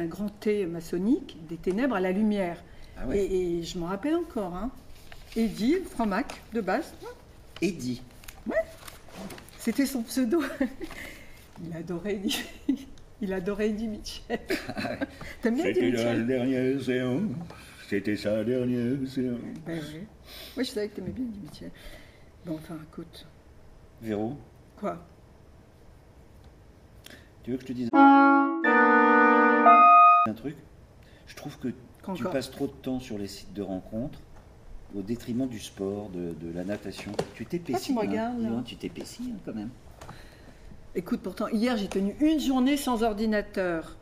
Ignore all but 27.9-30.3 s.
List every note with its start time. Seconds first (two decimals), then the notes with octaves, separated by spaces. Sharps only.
27.93 C#4 E4
28.64 A#3 B3 D4 A6
29.66 F5 D#6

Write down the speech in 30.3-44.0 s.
un truc? Je trouve que tu passes trop de temps sur les sites de rencontres au détriment du sport, de, de la natation. Tu t'épaissis. Ah, tu me hein, donc, tu t'épaissis hein, quand même. Écoute, pourtant, hier, j'ai tenu une journée sans ordinateur.